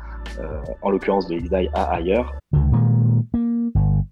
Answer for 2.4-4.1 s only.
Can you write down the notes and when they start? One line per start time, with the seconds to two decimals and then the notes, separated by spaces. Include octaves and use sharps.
2.53 C#2 D3
2.72 A#2 D#3 E3 G#3
3.34 A#3
3.75 G1